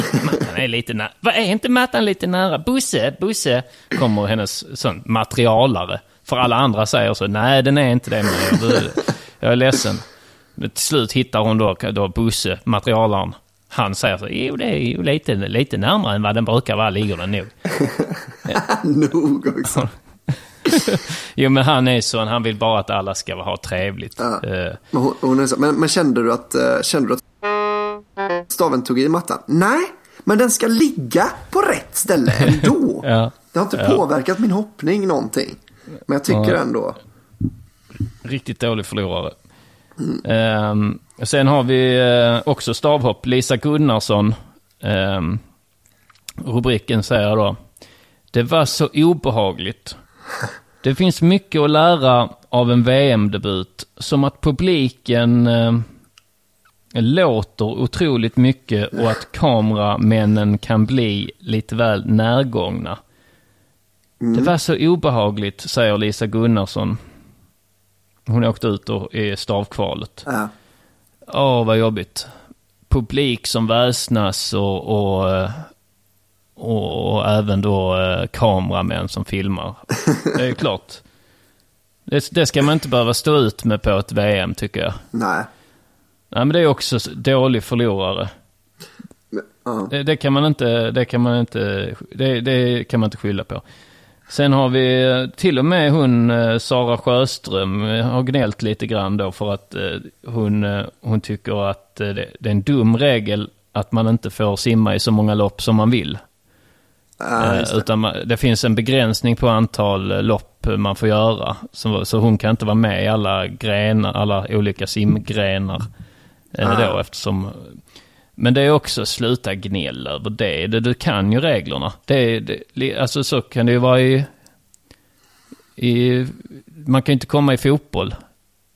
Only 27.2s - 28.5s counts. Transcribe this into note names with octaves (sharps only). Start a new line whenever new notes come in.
G#3
G3
F3